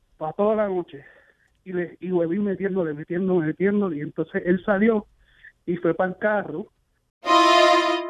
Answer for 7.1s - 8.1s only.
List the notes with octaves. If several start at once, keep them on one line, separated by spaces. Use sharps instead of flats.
E4 F4 D#5